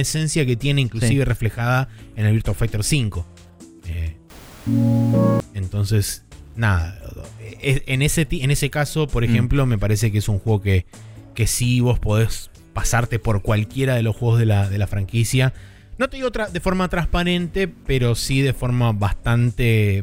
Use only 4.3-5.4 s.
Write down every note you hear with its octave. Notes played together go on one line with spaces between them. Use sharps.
A#2 A#3 C#4
F3 G#3 D#4 A#4 C#5